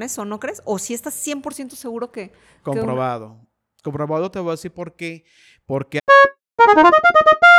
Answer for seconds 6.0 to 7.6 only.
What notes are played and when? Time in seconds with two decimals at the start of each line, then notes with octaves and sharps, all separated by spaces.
6.09 C#5
6.60 A#4
6.67 G#4
6.76 D#4
6.84 F4
6.93 D#5
7.04 F5
7.15 D#5
7.27 D#5
7.43 F5